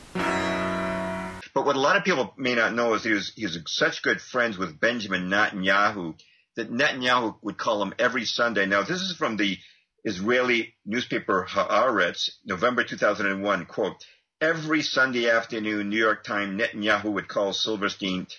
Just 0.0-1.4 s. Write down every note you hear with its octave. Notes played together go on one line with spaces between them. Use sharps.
F#2 B2 F#3 E4